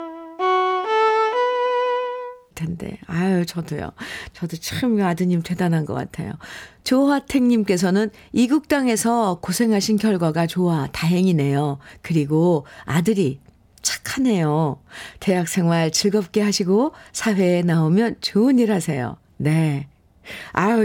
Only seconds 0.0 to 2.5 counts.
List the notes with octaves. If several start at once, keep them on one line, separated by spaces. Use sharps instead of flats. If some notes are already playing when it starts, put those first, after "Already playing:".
Already playing: E4
F#4
A4
B4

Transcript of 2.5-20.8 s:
텐데. 아유, 저도요. 저도 참 아드님 대단한 것 같아요. 조화택님께서는 이국 땅에서 고생하신 결과가 좋아. 다행이네요. 그리고 아들이 착하네요. 대학 생활 즐겁게 하시고 사회에 나오면 좋은 일 하세요. 네. 아유,